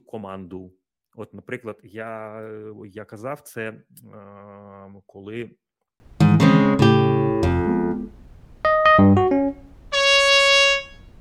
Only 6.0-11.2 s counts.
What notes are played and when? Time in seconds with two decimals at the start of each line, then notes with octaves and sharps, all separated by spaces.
6.20 G#2 D#3 E3
6.40 C#3 G#3 C4
6.79 A2 C#3 G4
7.43 F1 F2
7.66 G#3 B3
8.65 D#5
8.86 D#5
8.99 G2
9.17 F#4
9.31 C#4
9.92 C#5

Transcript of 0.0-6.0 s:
команду. От, наприклад, я я казав це, е, коли